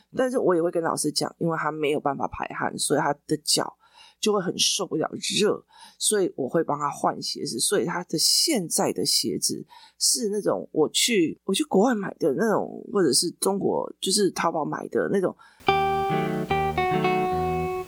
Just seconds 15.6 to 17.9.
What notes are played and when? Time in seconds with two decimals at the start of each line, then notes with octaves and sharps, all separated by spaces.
15.69 D#2 G4
16.10 D#3 F#3 A3
16.50 D#2 G4
16.78 F#4
16.91 D#3 F#3 A3
17.04 F#4
17.32 E2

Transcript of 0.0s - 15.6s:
但是我也会跟老师讲，因为他没有办法排汗，所以他的脚就会很受不了热，所以我会帮他换鞋子。所以他的现在的鞋子是那种我去我去国外买的那种，或者是中国就是淘宝买的那种。